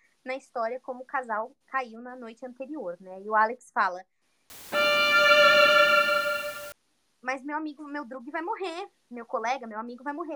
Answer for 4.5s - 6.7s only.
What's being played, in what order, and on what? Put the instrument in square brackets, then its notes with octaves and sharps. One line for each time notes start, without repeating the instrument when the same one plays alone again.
[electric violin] D5 F6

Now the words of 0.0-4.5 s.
na história como o casal caiu na noite anterior, né? E o Alex fala: